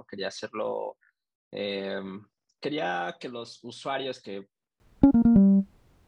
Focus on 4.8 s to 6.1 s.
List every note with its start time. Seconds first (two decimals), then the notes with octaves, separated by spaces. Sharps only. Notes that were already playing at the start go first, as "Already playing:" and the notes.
5.03 C#4
5.14 A#3
5.25 A#3
5.36 G3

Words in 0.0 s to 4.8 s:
Quería hacerlo, eh, quería que los usuarios que